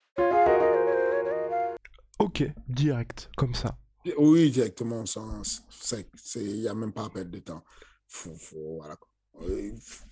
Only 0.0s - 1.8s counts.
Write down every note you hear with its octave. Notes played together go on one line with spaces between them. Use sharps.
F4 C#5
F4 G#4 F5
F#4 A#4 D#5
F#4 A#4 D#5
C5
C#5
C5
C#5
C#5
D#5
F5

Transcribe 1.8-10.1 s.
Ok, direct, comme ça. Oui, directement, il n'y a même pas à perdre de temps. Euh,